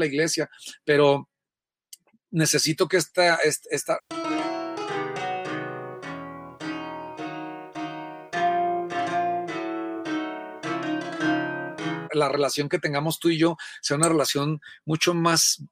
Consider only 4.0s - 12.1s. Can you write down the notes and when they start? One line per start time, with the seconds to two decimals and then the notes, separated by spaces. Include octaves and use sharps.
4.11 E4
4.24 D#4
4.30 B2 F#3 A#3
4.38 E4
4.77 G#4
4.87 C3 D#3 G#3 B3 G4
5.16 F#3 F#4
5.45 C3 D#3 G#3 B3
6.02 E2 B2 G#3 C#4
6.60 E2 B2 G#3 C#4 D#4
7.17 D#3 F#3 A#3 D#4
7.75 D#3 F#3 A#3 D#4
8.33 A#2 F3 G3 A#3 C#4 F4
8.90 A#2 G3 A#3 C#4 F4
8.99 E4
9.07 F3 F4
9.48 A2 F#3 A3 E4
10.05 A2 F#3 A3 D#4
10.63 C#3 F3 A#3 C#4 E4
10.83 D#4
11.01 E4
11.12 E4
11.20 C#3 F3 A#3 C#4 D#4
11.78 C#3 E3 G#3 D#4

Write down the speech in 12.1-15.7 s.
la relación que tengamos tú y yo sea una relación mucho más